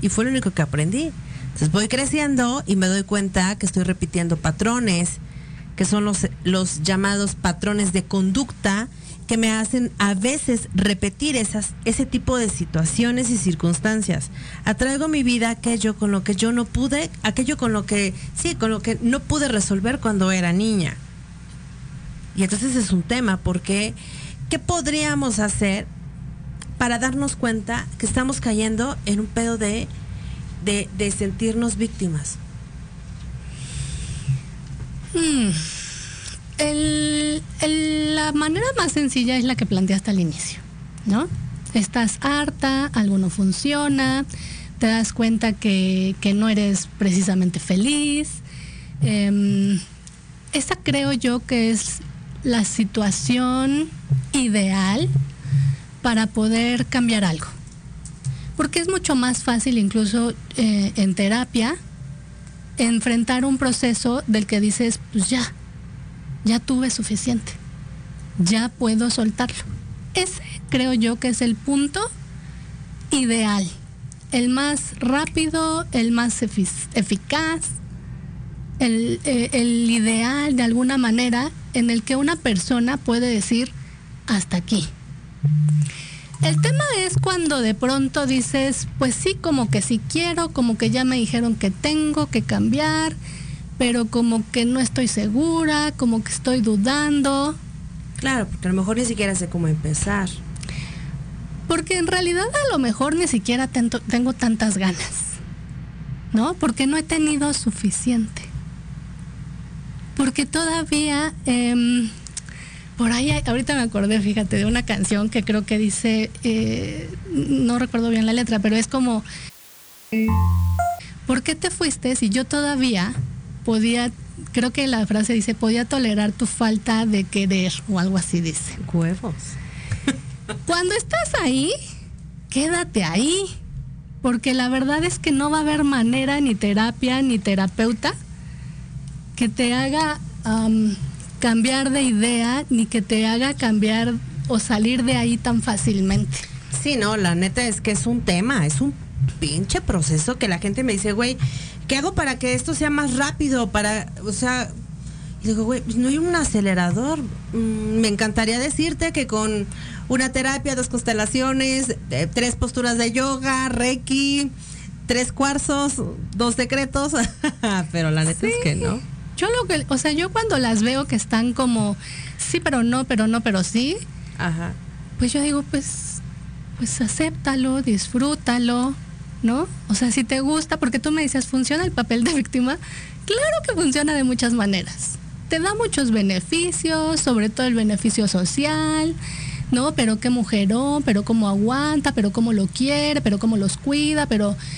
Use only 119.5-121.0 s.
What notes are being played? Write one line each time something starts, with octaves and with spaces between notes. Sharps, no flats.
A3
F2
F5